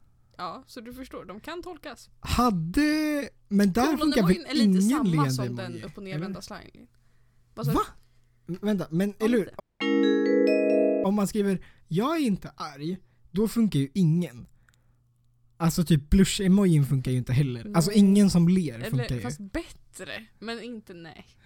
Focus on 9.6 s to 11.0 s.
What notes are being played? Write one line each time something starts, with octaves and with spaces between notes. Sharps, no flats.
G#3 C#4 E4 A#4
G#4
B4
D#5
E5